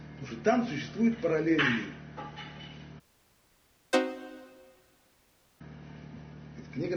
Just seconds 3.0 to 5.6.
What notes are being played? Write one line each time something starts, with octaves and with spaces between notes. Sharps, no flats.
C4 D#4 F#4 C5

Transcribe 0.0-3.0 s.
потому что там существует параллельный.